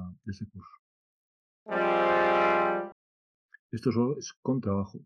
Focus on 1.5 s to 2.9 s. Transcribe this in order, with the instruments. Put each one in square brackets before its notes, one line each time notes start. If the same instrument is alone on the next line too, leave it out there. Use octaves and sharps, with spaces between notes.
[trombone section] F3 G3 G#3 C4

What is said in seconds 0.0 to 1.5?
ese curso.